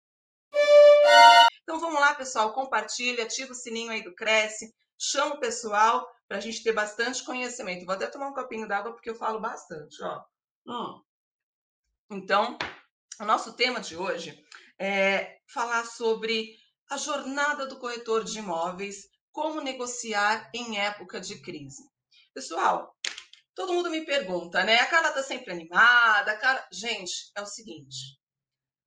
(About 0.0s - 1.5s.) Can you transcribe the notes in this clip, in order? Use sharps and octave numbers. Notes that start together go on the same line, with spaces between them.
D5
F5 A#5 F#6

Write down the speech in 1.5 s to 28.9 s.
Então vamos lá, pessoal, compartilha, ativa o sininho aí do Cresce, chama o pessoal para a gente ter bastante conhecimento. Vou até tomar um copinho d'água porque eu falo bastante, ó. Hum. Então, o nosso tema de hoje é falar sobre a jornada do corretor de imóveis, como negociar em época de crise. Pessoal, todo mundo me pergunta, né? A Carla tá sempre animada, a Carla... Gente, é o seguinte.